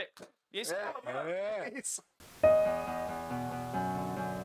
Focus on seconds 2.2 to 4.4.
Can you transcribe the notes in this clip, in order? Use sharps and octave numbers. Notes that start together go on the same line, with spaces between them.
E2 D#5
E2
E2
E2
B2
B2
F#2
D3
F#2